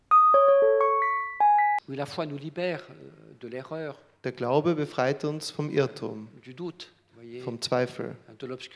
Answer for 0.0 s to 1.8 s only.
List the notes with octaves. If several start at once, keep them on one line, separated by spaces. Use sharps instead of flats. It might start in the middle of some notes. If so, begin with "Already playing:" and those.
D#6
C#5
C#5
A4
C#6
B6
G#5
B6